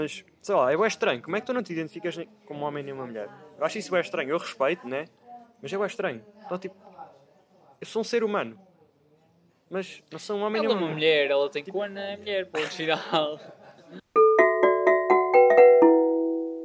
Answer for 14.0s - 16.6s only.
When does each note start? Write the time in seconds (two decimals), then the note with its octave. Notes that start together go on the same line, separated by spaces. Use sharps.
14.16 A4
14.39 F#4 E5
14.63 F#4 D5
14.87 F#4 E5
15.10 F#4 F#5
15.34 B4 G5
15.50 E5
15.57 B4 F#5
15.82 E4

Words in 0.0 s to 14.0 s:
Mas, sei lá, é estranho. Como é que tu não te identificas como um homem nem uma mulher? Eu acho isso bem estranho. Eu respeito, né? Mas é estranho. Então, tipo. Eu sou um ser humano. Mas não sou um homem Ela é nem uma uma mulher. mulher, ela tem cona, é mulher, ponto final.